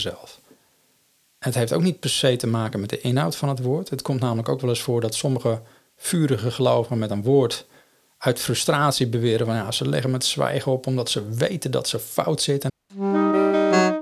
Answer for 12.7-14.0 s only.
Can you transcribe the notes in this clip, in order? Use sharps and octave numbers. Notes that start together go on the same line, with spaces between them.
G3
D#4
G3
D#4
F#3